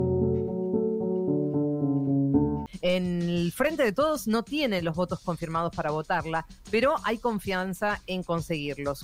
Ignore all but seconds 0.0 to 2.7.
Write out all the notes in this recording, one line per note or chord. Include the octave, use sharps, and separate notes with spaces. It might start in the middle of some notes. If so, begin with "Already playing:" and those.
Already playing: F1 F#3
A3
F#3
A3
F#3
D3
D3
C#3
C#3
D2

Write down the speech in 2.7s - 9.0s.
En el Frente de Todos no tiene los votos confirmados para votarla, pero hay confianza en conseguirlos.